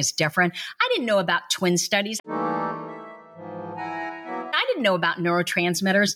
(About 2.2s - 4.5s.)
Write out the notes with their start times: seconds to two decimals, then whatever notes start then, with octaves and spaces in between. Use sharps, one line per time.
2.27 E3 G3 A3 A#3 D#4 A4
2.87 E5
3.34 G#2 E3 F3
3.77 E4 F#5 G#5 A#5
4.25 F#3 A#3 B3 E4 E5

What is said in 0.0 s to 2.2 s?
is different. I didn't know about twin studies.